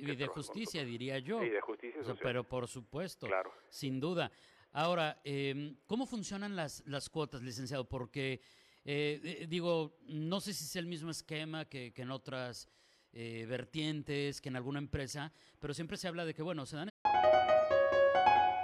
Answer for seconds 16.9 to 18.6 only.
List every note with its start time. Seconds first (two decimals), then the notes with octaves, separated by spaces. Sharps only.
17.05 G#5
17.14 F#5
17.23 D#5
17.33 F#5
17.49 D#5
17.71 C#5
17.92 C#5
18.15 F#5
18.26 G#5
18.36 F#5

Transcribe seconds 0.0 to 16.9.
Y de, justicia, diría yo. Y de justicia social. pero por supuesto, claro. sin duda. Ahora, em, ¿cómo funcionan las, las cuotas, licenciado? Porque, eh, eh, digo, no sé si es el mismo esquema que, que en otras eh, vertientes, que en alguna empresa, pero siempre se habla de que, bueno, se dan